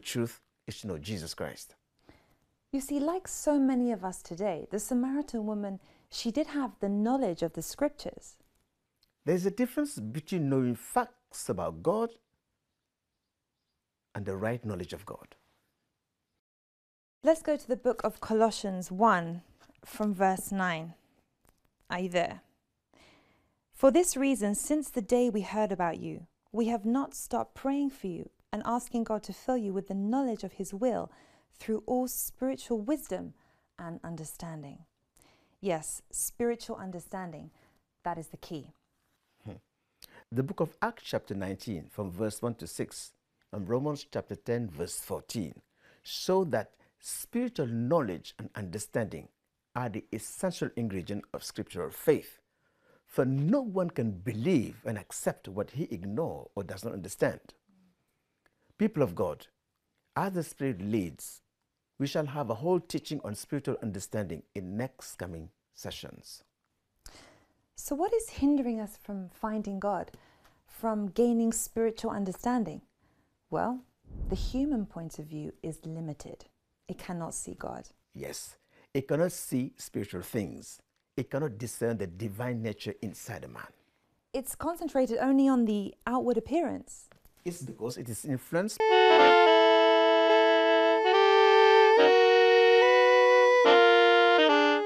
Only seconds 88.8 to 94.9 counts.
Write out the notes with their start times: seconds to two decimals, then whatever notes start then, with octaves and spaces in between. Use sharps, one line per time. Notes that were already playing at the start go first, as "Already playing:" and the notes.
Already playing: A4
88.91 F#4
89.10 E4
89.18 C4 D4 F4
89.46 E4
90.30 A4
91.05 F#4
91.13 G4
91.98 C#4 D#4 F#4 A#4
92.82 B4
93.65 C4 D4 F4 A#4
94.38 D#4
94.49 D4 G#4